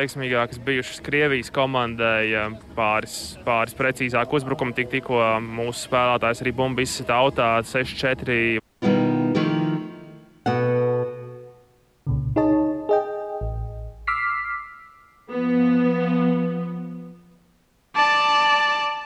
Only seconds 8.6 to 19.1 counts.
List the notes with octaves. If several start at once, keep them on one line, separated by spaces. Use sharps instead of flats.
B2 D#3 G3 B3 E4 F4
D#3 F3 A3 E4 G4
B2 A4 F#5
C2 A#2 C#3
D#4 G#4 C#5 D#5 A5
G#4 D#5 G5
A1
D6 E6 F6 B6 C7
F3 B3
D5 A5